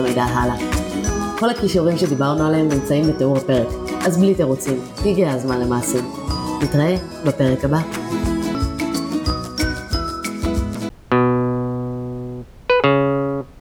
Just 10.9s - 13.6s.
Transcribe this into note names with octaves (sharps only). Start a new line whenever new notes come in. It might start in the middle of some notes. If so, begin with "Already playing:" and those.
B2
B4
C#3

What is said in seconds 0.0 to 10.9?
המידע הלאה. כל הכישורים שדיברנו עליהם נמצאים בתיאור הפרק, אז בלי תירוצים, הגיע הזמן למעשים. נתראה בפרק הבא.